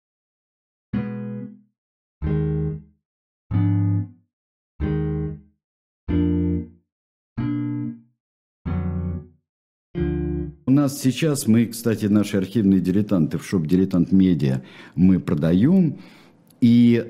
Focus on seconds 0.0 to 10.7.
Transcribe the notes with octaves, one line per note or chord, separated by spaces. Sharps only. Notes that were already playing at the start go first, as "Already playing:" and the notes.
B2 G#3 B3
D#2 D#3 G#3
G#2 F3 B3 D4
D#2 D#3 G#3
F2 F3 A#3 D4
B2 A#3 D4
F2 D3 F#3 B3
D2 D3 F3